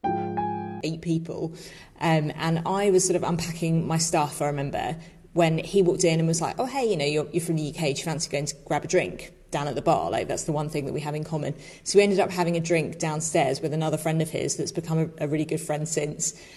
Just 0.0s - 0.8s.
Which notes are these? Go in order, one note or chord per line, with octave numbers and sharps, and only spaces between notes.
G#2 F3 G#3 G5
G#5